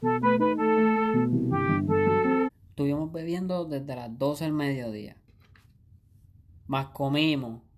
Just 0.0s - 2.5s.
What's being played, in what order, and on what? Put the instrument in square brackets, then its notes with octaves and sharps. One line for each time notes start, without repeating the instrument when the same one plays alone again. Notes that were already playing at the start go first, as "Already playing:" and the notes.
[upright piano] B2 [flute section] A4
[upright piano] A3 [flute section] B4
[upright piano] D#4 [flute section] B4
[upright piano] A3 [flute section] A4
[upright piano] A3
A3
B2
C2
[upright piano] G1 [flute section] G4
[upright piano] G1
[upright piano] G1 [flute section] A4
[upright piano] F#3
C4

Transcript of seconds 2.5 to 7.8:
estuvimos bebiendo desde las 12 del mediodía. Más comimos.